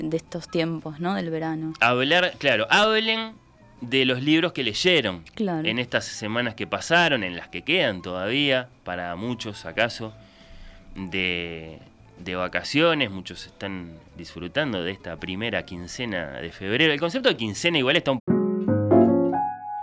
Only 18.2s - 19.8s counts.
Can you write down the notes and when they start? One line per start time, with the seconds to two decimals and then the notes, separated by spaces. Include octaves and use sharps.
18.27 F#3 G#3
18.68 G#2
18.91 F#3 A#3 C#4 E4 F4 G#4
19.04 F3 C#4
19.32 F#5 G#5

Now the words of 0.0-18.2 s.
de estos tiempos, ¿no? Del verano. Hablar, claro, hablen de los libros que leyeron Claro. en estas semanas que pasaron, en las que quedan todavía, para muchos acaso, de, de vacaciones, muchos están disfrutando de esta primera quincena de febrero. El concepto de quincena igual está un